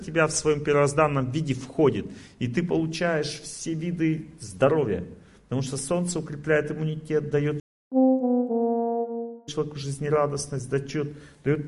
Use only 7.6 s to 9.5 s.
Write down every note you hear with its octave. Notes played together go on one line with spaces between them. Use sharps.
C4
B3
A#3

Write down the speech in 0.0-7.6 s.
тебя в своем первозданном виде входит, и ты получаешь все виды здоровья. Потому что солнце укрепляет иммунитет, дает